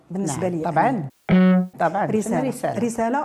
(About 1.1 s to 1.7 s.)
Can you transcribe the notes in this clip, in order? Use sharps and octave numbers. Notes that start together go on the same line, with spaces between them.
F#3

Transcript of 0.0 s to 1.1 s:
بالنسبة نعم. لي طبعا